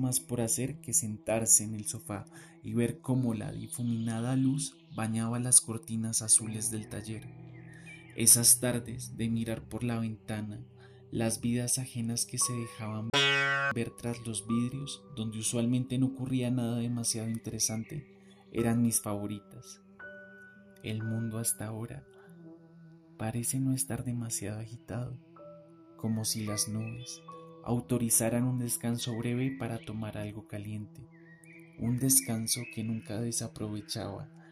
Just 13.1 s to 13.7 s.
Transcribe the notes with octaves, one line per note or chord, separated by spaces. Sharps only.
C#3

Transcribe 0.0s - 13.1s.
más por hacer que sentarse en el sofá y ver cómo la difuminada luz bañaba las cortinas azules del taller. Esas tardes de mirar por la ventana las vidas ajenas que se dejaban